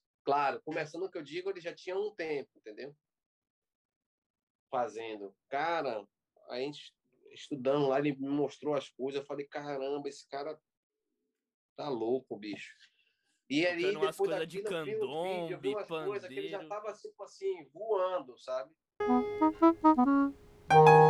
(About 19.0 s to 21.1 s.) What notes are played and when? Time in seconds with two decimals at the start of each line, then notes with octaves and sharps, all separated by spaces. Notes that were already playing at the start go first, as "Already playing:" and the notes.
Already playing: G#4
19.08 B3
19.41 D#4
19.62 E4
19.84 D#4
19.98 B3
20.06 C#4
20.70 D#3 G5
20.87 G#5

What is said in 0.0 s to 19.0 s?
Claro, começando o que eu digo, ele já tinha um tempo, entendeu? Fazendo. Cara, a gente estudando lá, ele me mostrou as coisas. Eu falei, caramba, esse cara tá louco, bicho. E ali, depois coisas de candombe, umas coisas que ele já tava tipo assim, voando, sabe?